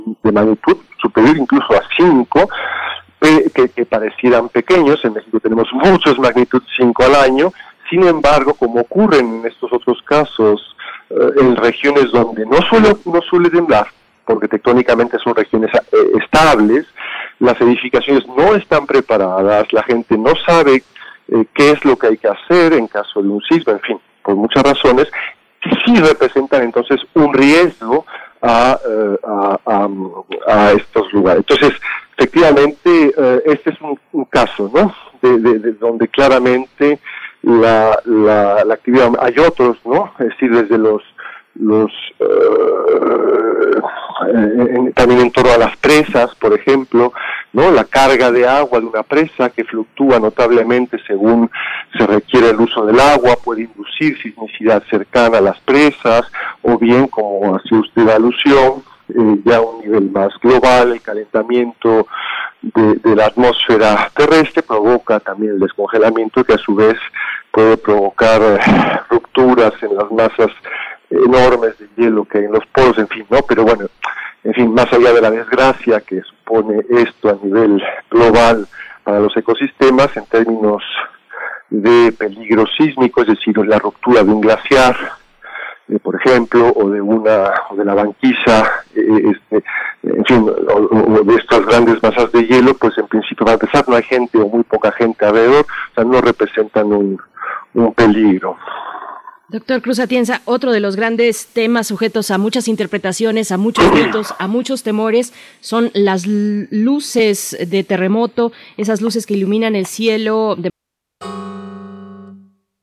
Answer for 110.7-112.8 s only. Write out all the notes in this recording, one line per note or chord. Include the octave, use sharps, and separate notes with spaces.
G2 F#3 F#4 G#4 C#6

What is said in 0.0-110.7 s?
de magnitud superior incluso a 5, que, parecieran pequeños, en México tenemos muchos magnitud 5 al año, sin embargo, como ocurre en estos otros casos, en regiones donde no suele, no suele temblar, porque tectónicamente son regiones eh, estables, las edificaciones no están preparadas, la gente no sabe eh, qué es lo que hay que hacer en caso de un sismo, en fin, por muchas razones, sí representan entonces un riesgo a, eh, a, estos lugares. Entonces, efectivamente, este es un, caso, ¿no? De, donde claramente la, la, la actividad, hay otros, ¿no? Es decir, desde los los eh, también en torno a las presas, por ejemplo, ¿no? La carga de agua de una presa que fluctúa notablemente según se requiere el uso del agua, puede inducir sismicidad cercana a las presas, o bien, como hacía usted alusión, eh, ya a un nivel más global, el calentamiento de, de, la atmósfera terrestre provoca también el descongelamiento que a su vez puede provocar eh, rupturas en las masas enormes de hielo que hay en los polos, en fin, ¿no? Pero bueno, en fin, más allá de la desgracia que supone esto a nivel global para los ecosistemas en términos de peligro sísmico, es decir, la ruptura de un glaciar, eh, por ejemplo, o de una o de la banquisa, eh, este, en fin, o, de estas grandes masas de hielo, pues en principio para empezar no hay gente o muy poca gente alrededor, o sea, no representan un, un peligro. Doctor Cruz Atienza, otro de los grandes temas sujetos a muchas interpretaciones, a muchos mitos, a muchos temores, son las luces de terremoto, esas luces que iluminan el cielo de